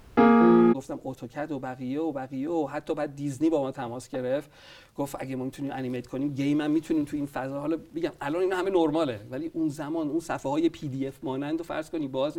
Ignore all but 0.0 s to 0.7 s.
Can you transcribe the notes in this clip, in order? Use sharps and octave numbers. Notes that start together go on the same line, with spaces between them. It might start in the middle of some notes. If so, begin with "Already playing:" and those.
A#3 G#4
F3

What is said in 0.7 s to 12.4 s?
گفتم اتوکد و بقیه و بقیه و حتی بعد دیزنی با ما تماس گرفت. گفت اگه ما می‌تونیم animate کنیم game هم می‌تونیم تو این فضا. حالا بگم الان اینا همه نرماله ولی اون زمان اون صفحه های PDF مانند رو فرض کنی باز